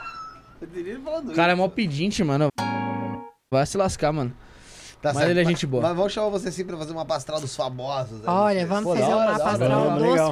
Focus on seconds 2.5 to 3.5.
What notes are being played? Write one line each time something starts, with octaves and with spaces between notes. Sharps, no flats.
A2 G3 B3 C#4 A#4 C#5 G#5